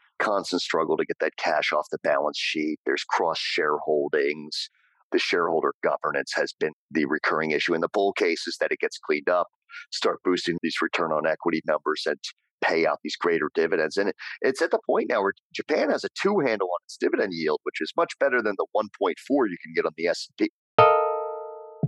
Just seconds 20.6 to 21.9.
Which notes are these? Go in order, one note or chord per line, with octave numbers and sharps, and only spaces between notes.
A4 A#4 D#5 F5